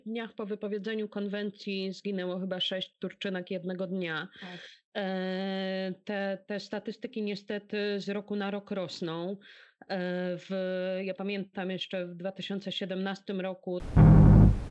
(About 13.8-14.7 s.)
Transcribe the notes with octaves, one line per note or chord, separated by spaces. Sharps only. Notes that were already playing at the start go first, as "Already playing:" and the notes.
G#1 A#2 D#3 G3